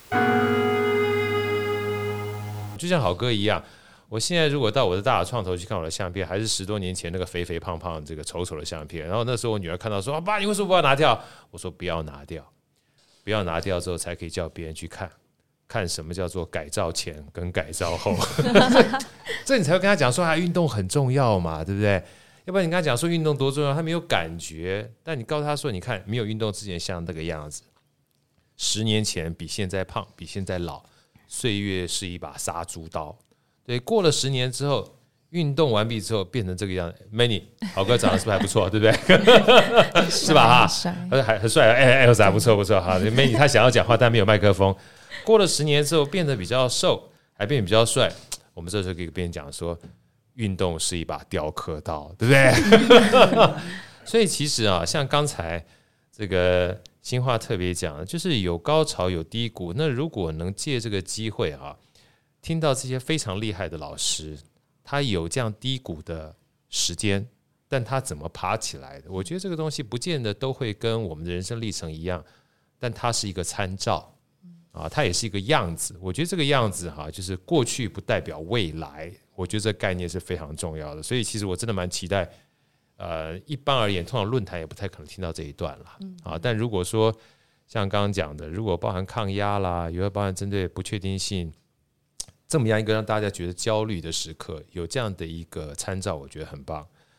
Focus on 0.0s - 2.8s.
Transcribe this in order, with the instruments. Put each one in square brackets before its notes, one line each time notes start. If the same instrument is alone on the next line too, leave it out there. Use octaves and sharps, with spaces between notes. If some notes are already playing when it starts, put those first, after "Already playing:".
[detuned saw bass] G#2 [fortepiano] B2 A#3 F#5 [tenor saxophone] G#4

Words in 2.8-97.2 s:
就像好哥一样，我现在如果到我的大创投去看我的相片，还是十多年前那个肥肥胖胖、这个丑丑的相片。然后那时候我女儿看到说：“爸，你为什么不要拿掉？”我说：“不要拿掉，不要拿掉之后才可以叫别人去看。”看什么叫做改造前跟改造后，这你才会跟他讲说，啊，运动很重要嘛，对不对？要不然你跟他讲说运动多重要，他没有感觉。但你告诉他说，你看没有运动之前像那个样子，十年前比现在胖，比现在老，岁月是一把杀猪刀。对，过了十年之后，运动完毕之后变成这个样子，Many 好哥长得是不是还不错，对不对？是吧？哈，还还很帅，哎，Elsa 还不错不错哈。Many 他想要讲话，但没有麦克风。过了十年之后，变得比较瘦，还变得比较帅。我们这时候可以跟别人讲说，运动是一把雕刻刀，对不对？所以其实啊，像刚才这个新话特别讲，就是有高潮有低谷。那如果能借这个机会啊，听到这些非常厉害的老师。他有这样低谷的时间，但他怎么爬起来的？我觉得这个东西不见得都会跟我们的人生历程一样，但它是一个参照啊，它也是一个样子。我觉得这个样子哈，就是过去不代表未来。我觉得这个概念是非常重要的。所以其实我真的蛮期待。呃，一般而言，通常论坛也不太可能听到这一段了啊。但如果说像刚刚讲的，如果包含抗压啦，也会包含针对不确定性。这么样一个让大家觉得焦虑的时刻，有这样的一个参照，我觉得很棒。